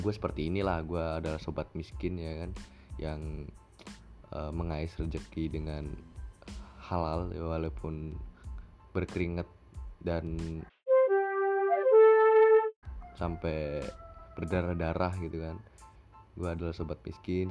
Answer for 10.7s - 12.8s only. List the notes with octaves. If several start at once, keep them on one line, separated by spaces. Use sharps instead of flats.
C5
G4
F5
D5
C5
A4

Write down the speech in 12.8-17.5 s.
sampai berdarah-darah gitu kan Gue adalah Sobat Miskin